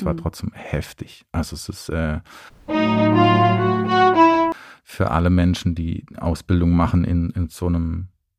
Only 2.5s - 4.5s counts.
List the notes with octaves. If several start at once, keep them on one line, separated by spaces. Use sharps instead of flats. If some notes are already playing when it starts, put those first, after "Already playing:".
A2 F#3 D#4
F4
F#4
F#4
E4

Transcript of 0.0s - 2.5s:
Es mhm. war trotzdem heftig. Also es ist äh,